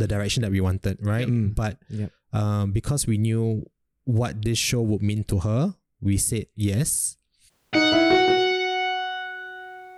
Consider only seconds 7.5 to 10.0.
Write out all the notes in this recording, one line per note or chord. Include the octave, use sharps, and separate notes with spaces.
D#4 F#5
E4
F#4
F#4